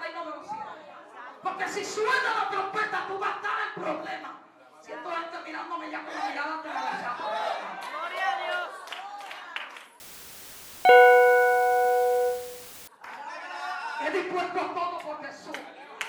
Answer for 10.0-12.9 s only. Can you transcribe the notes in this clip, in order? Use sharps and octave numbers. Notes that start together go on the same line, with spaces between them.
B4 F#5